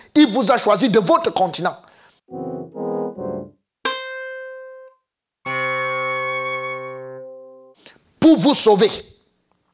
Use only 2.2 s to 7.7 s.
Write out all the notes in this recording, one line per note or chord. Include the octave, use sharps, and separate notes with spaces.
F#2 C#3 E3 B3 C4 F#4
E3 G#3 B3 C4 G#4 A#4
C#2 G2 F#3 G3 A3 C5
C5
C3 C#6